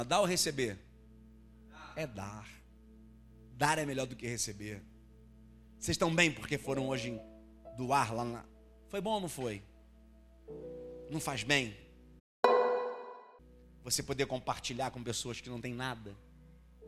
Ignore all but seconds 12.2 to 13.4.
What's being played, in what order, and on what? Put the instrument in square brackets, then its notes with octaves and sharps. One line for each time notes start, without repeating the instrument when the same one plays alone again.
[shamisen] B4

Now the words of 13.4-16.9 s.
você poder compartilhar com pessoas que não têm nada,